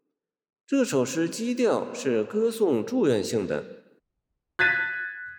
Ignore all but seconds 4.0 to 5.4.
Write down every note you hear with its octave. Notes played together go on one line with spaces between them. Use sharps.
F#6 G#6 A6 B6 D#7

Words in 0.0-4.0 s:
这首诗基调是歌颂祝愿性的，